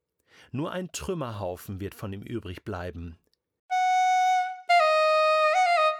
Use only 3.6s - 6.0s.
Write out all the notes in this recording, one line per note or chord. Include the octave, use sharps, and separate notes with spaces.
F#5
F5
D#5
F#5
F5
D#5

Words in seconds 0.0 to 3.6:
Nur ein Trümmerhaufen wird von ihm übrig bleiben.